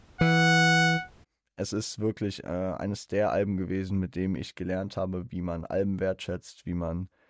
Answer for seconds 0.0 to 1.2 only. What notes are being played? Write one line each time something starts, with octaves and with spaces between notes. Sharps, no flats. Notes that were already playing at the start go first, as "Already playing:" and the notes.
E3 F#5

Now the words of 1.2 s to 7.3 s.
es ist wirklich äh, eines der Alben gewesen, mit dem ich gelernt habe, wie man Alben wertschätzt, wie man